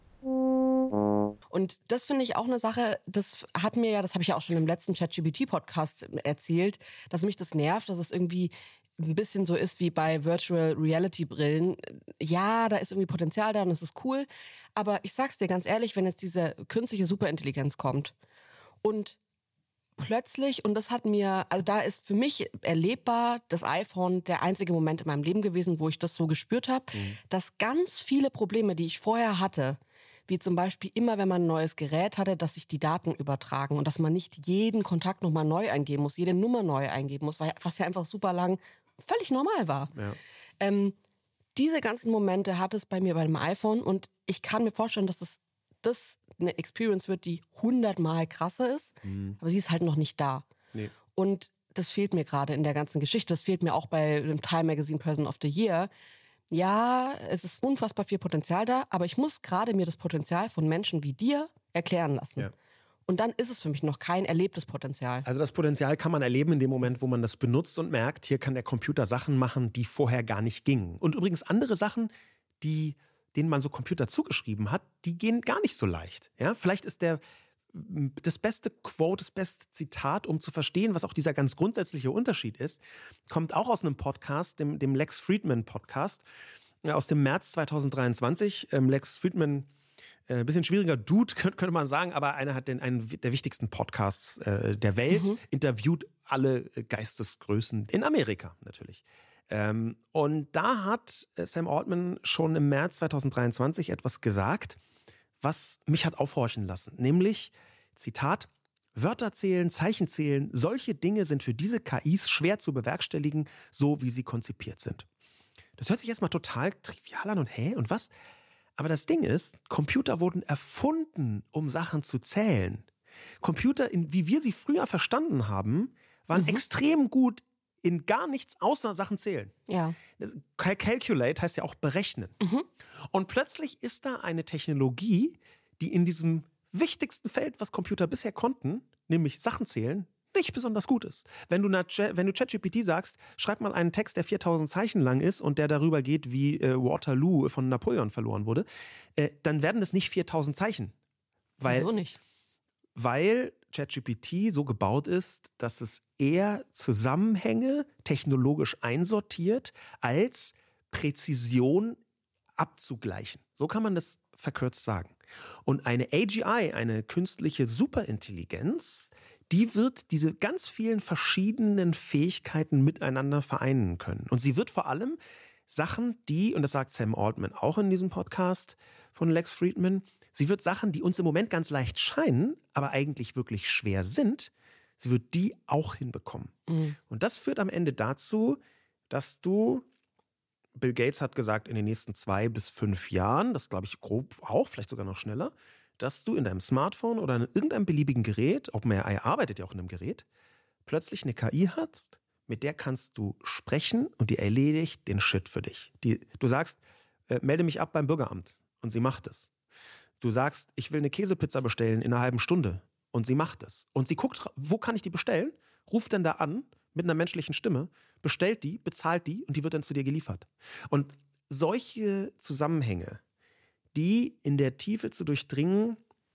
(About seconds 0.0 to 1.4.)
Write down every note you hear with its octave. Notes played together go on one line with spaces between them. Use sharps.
C4
G#2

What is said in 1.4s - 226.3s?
Und das finde ich auch eine Sache, das hat mir ja, das habe ich ja auch schon im letzten ChatGPT-Podcast erzählt, dass mich das nervt, dass es irgendwie ein bisschen so ist wie bei Virtual Reality Brillen. Ja, da ist irgendwie Potenzial da und das ist cool. Aber ich sag's dir ganz ehrlich, wenn jetzt diese künstliche Superintelligenz kommt und plötzlich, und das hat mir, also da ist für mich erlebbar das iPhone der einzige Moment in meinem Leben gewesen, wo ich das so gespürt habe, dass ganz viele Probleme, die ich vorher hatte, wie zum Beispiel immer, wenn man ein neues Gerät hatte, dass sich die Daten übertragen und dass man nicht jeden Kontakt nochmal neu eingeben muss, jede Nummer neu eingeben muss, was ja einfach super lang völlig normal war. Ja. Ähm, diese ganzen Momente hat es bei mir bei dem iPhone und ich kann mir vorstellen, dass das, das eine Experience wird, die hundertmal krasser ist, aber sie ist halt noch nicht da. Nee. Und das fehlt mir gerade in der ganzen Geschichte. Das fehlt mir auch bei dem Time Magazine Person of the Year. Ja, es ist unfassbar viel Potenzial da, aber ich muss gerade mir das Potenzial von Menschen wie dir erklären lassen. Ja. Und dann ist es für mich noch kein erlebtes Potenzial. Also das Potenzial kann man erleben in dem Moment, wo man das benutzt und merkt, hier kann der Computer Sachen machen, die vorher gar nicht gingen. Und übrigens andere Sachen, die, denen man so Computer zugeschrieben hat, die gehen gar nicht so leicht. Ja, vielleicht ist der das beste Quote, das beste Zitat, um zu verstehen, was auch dieser ganz grundsätzliche Unterschied ist, kommt auch aus einem Podcast, dem, dem Lex Friedman Podcast. aus dem März 2023. Ähm, Lex Friedman ein äh, bisschen schwieriger Dude, könnte man sagen, aber einer hat den, einen der wichtigsten Podcasts äh, der Welt, mhm. interviewt alle Geistesgrößen in Amerika natürlich. Ähm, und da hat Sam Altman schon im März 2023 etwas gesagt, was mich hat aufhorchen lassen. Nämlich, Zitat, Wörter zählen, Zeichen zählen, solche Dinge sind für diese KIs schwer zu bewerkstelligen, so wie sie konzipiert sind. Das hört sich erstmal total trivial an und hä und was? Aber das Ding ist, Computer wurden erfunden, um Sachen zu zählen. Computer, wie wir sie früher verstanden haben, waren mhm. extrem gut in gar nichts außer Sachen zählen. Ja. Calculate heißt ja auch berechnen. Mhm. Und plötzlich ist da eine Technologie, die in diesem wichtigsten Feld, was Computer bisher konnten, nämlich Sachen zählen, nicht besonders gut ist. Wenn du, wenn du ChatGPT sagst, schreib mal einen Text, der 4000 Zeichen lang ist und der darüber geht, wie äh, Waterloo von Napoleon verloren wurde, äh, dann werden es nicht 4000 Zeichen. Weil, Wieso nicht? Weil ChatGPT so gebaut ist, dass es eher Zusammenhänge technologisch einsortiert, als Präzision abzugleichen. So kann man das verkürzt sagen. Und eine AGI, eine künstliche Superintelligenz, die wird diese ganz vielen verschiedenen Fähigkeiten miteinander vereinen können. Und sie wird vor allem Sachen, die, und das sagt Sam Altman auch in diesem Podcast von Lex Friedman, sie wird Sachen, die uns im Moment ganz leicht scheinen, aber eigentlich wirklich schwer sind, sie wird die auch hinbekommen. Mhm. Und das führt am Ende dazu, dass du, Bill Gates hat gesagt, in den nächsten zwei bis fünf Jahren, das glaube ich grob auch, vielleicht sogar noch schneller, dass du in deinem Smartphone oder in irgendeinem beliebigen Gerät, OpenAI arbeitet ja auch in einem Gerät, plötzlich eine KI hast, mit der kannst du sprechen und die erledigt den Shit für dich. Die, du sagst, äh, melde mich ab beim Bürgeramt und sie macht es. Du sagst, ich will eine Käsepizza bestellen in einer halben Stunde und sie macht es. Und sie guckt, wo kann ich die bestellen? Ruft dann da an mit einer menschlichen Stimme, bestellt die, bezahlt die und die wird dann zu dir geliefert. Und solche Zusammenhänge, die in der Tiefe zu durchdringen,